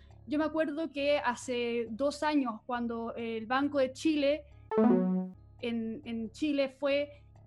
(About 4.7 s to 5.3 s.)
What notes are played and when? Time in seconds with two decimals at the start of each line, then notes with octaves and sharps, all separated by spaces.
4.71 A4
4.78 A3
4.84 B3
4.90 F#3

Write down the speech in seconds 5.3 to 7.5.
en, en Chile fue